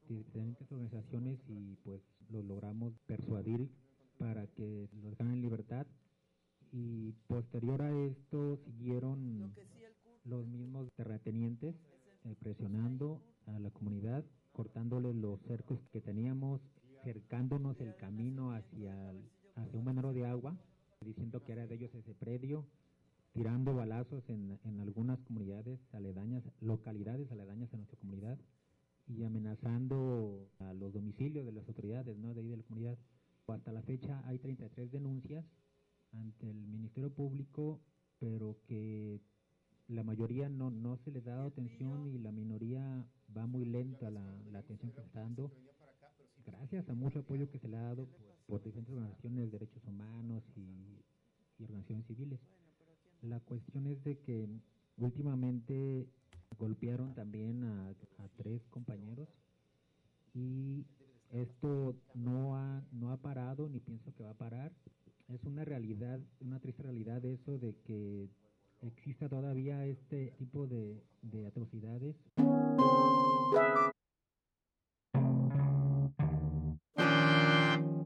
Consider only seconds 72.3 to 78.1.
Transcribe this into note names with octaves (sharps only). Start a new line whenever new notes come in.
D#3 B3 C#4
C#3 C4 C6
G#4 B4 E5
D6
A1 C3 A3 C4
D2 C#3
D#2 D3
D#2 A#2 D#3 F3 C#4 D4 G5 C6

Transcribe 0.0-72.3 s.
diferentes organizaciones y pues lo logramos persuadir para que los dejaran en libertad. Y posterior a esto siguieron los mismos terratenientes eh, presionando a la comunidad, cortándole los cercos que teníamos, cercándonos el camino hacia, hacia un menor de agua, diciendo que era de ellos ese predio, tirando balazos en, en algunas comunidades aledañas, localidades aledañas a nuestra comunidad y amenazando a los domicilios de las autoridades ¿no? de ahí de la comunidad. Hasta la fecha hay 33 denuncias ante el Ministerio Público, pero que la mayoría no, no se les da atención y la minoría va muy lenta la, la atención que se está dando, gracias a mucho apoyo que se le ha dado por, por diferentes organizaciones de derechos humanos y, y organizaciones civiles. La cuestión es de que últimamente golpearon también a, a tres compañeros y esto no ha, no ha parado ni pienso que va a parar. Es una realidad, una triste realidad eso de que exista todavía este tipo de, de atrocidades